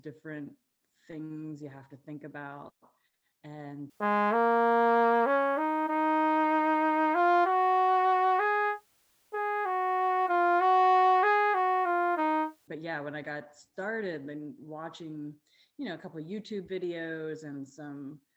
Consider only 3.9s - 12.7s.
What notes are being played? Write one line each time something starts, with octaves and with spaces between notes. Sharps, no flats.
G#3
A#3
C#4
D#4
D#4
F4
F#4
G#4
G#4
F#4
F4
F#4
G#4
F#4
F4
D#4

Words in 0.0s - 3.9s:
different things you have to think about. And